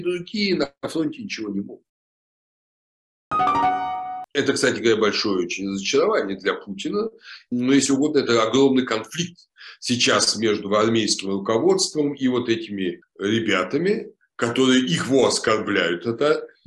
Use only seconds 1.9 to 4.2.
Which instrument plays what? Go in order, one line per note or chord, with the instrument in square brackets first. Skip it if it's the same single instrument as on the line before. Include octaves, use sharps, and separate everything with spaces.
[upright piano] D#6
F#5
D6
A#5
F#5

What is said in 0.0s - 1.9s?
другие на фронте ничего не могут.